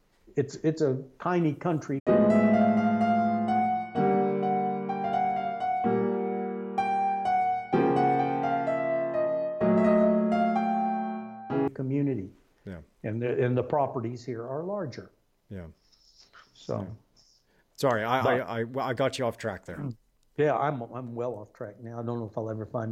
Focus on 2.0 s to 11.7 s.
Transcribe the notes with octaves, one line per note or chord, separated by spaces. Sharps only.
A2 F3 G#3 B3 D#5
E5
F5
F5
F5
F#5
D3 G3 A#3 F#5
F#5
G5
F5
F#5
F5
F#5
A#2 G3 A#3
G5
F#5
C#3 F3 A#3 G5
F#5
G5
F5
E5
D#5
A#2 F#3 A3 D#5
E5
D#5
F5
G5
C#3 E3